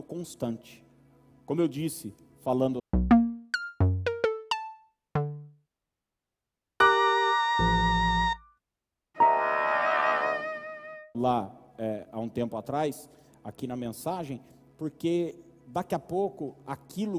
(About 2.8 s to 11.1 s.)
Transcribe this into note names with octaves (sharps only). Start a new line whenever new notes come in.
B1
A#3
F6
F#2
A#4
A4
A5
D3
G4 A#4 A#5 D6 F#6
A1 F3
D2 D#5 E5 A#5